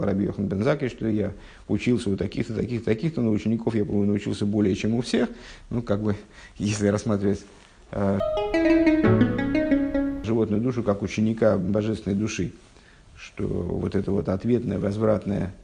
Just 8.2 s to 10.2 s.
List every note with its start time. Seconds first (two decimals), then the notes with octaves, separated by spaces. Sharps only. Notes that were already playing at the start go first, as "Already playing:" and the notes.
Already playing: D#5 E5
8.37 G#4
8.54 E4
8.65 D#4
8.70 E4
8.86 D#4
9.04 A2 F#3 A3 C#4
9.21 B3
9.38 C#4
9.55 D#4
9.71 C#4
9.94 C#4